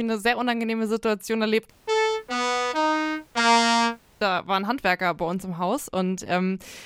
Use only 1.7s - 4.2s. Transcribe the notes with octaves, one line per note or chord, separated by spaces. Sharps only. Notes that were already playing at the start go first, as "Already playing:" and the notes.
A4
B3
D#4
A#3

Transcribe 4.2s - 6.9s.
Da war ein Handwerker bei uns im Haus und ähm,